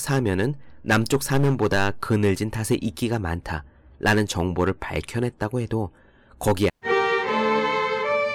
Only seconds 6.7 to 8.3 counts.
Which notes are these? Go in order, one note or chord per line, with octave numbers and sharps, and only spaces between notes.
G4 A#4
D#3 A3 D4 A4 C5
D5